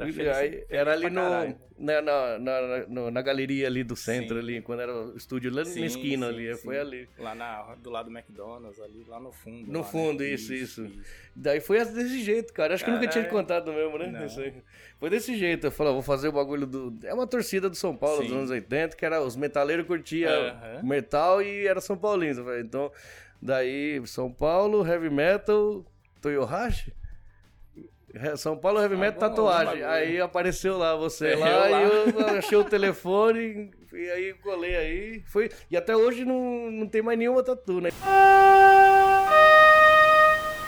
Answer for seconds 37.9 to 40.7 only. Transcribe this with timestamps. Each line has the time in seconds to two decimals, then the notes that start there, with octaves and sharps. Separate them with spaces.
38.05 G4
39.29 D#5